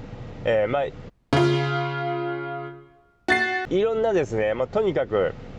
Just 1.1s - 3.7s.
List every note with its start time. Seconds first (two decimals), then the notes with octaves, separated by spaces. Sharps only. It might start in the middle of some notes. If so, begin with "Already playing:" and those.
1.33 C#3 F4
3.28 F#4 A6 C7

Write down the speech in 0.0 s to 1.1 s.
えまあ、い